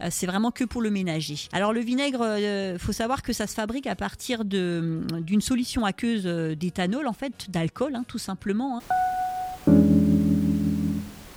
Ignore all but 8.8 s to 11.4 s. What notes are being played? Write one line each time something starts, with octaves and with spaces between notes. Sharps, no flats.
F#5
F2 E3 G#3 C#4 D4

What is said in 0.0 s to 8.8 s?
C'est vraiment que pour le ménager. Alors le vinaigre, euh, faut savoir que ça se fabrique à partir d'une solution aqueuse euh, d'éthanol en fait, d'alcool, hein, tout simplement.